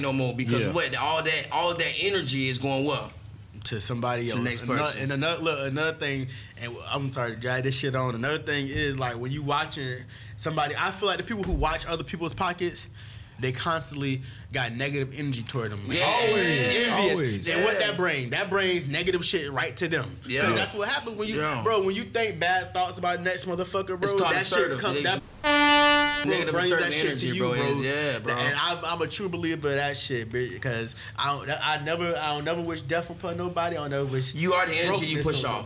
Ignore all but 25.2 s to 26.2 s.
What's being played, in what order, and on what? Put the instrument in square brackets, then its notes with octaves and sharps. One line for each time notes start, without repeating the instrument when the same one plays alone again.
[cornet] D4